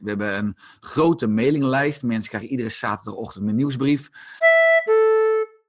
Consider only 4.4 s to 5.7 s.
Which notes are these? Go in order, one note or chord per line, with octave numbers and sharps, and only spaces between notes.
E5
A4